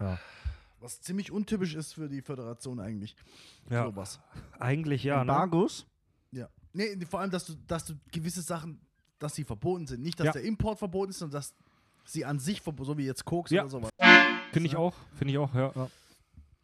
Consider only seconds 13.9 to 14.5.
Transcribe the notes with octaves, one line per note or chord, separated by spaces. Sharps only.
F#3 A#3 D4 F4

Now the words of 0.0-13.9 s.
Ja. Was ziemlich untypisch ist für die Föderation eigentlich. Ja. Sowas. Eigentlich ja, ne? Embargos? Ja. Nee, vor allem, dass du, dass du gewisse Sachen, dass sie verboten sind. Nicht, dass Ja. der Import verboten ist, sondern dass sie an sich verboten so wie jetzt Koks Ja, oder sowas.